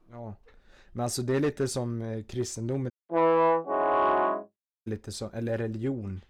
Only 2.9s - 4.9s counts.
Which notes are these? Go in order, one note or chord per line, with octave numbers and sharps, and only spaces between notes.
E3
G#2 F#3 G#3 C#4 E4 F#4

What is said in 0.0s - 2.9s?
Ja, men alltså det är lite som eh, kristendom är